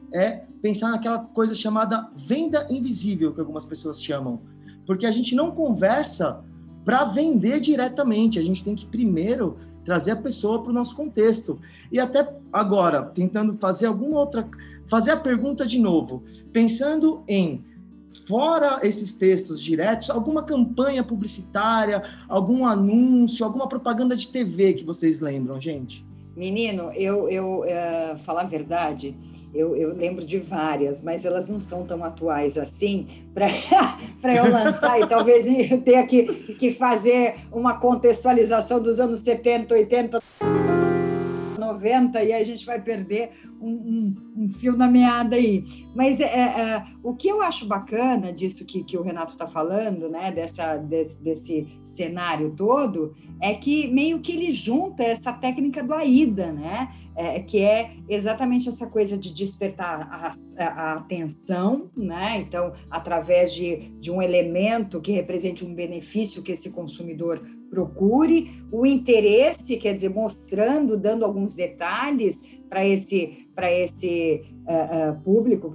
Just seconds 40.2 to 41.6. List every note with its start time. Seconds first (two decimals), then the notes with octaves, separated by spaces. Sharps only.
40.41 F2 C3 D#3 G#4
40.54 G4
40.68 F4
40.82 G4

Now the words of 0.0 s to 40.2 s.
é pensar naquela coisa chamada venda invisível, que algumas pessoas chamam. Porque a gente não conversa para vender diretamente, a gente tem que primeiro trazer a pessoa para o nosso contexto. E até agora, tentando fazer alguma outra. fazer a pergunta de novo, pensando em. Fora esses textos diretos, alguma campanha publicitária, algum anúncio, alguma propaganda de TV que vocês lembram, gente? Menino, eu, eu uh, falar a verdade, eu, eu lembro de várias, mas elas não são tão atuais assim para eu lançar, e talvez eu tenha que, que fazer uma contextualização dos anos 70, 80,